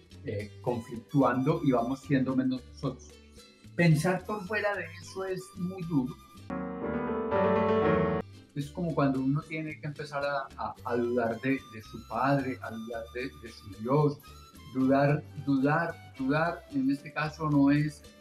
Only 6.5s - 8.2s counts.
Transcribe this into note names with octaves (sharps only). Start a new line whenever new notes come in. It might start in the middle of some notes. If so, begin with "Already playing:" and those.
Already playing: D#2 D#3 F#3 C4
D#2 D#3 G3 A3
B3
A3
G2 F#3 G3
A3
A3
A3
E2 D#3 F#3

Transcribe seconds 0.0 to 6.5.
eh, conflictuando y vamos siendo menos nosotros. Pensar por fuera de eso es muy duro